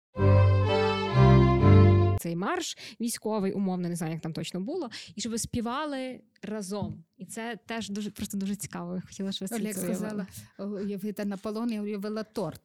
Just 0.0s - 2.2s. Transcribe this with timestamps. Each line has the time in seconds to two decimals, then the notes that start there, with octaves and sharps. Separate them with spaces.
0.18 G1 G2 D3 G3 C5
0.65 G2 G3 A4
1.12 C2 C3 G3 F4
1.60 G1 G2 D3 A3 F4